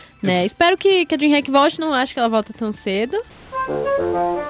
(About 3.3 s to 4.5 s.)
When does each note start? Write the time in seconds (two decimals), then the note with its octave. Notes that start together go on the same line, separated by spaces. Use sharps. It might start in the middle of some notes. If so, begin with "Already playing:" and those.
3.53 C5
3.67 D2
3.84 C#5
3.96 F2
4.12 F3
4.35 D4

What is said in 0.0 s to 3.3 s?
Né? Espero que, que a DreamHack volte, não acho que ela volta tão cedo.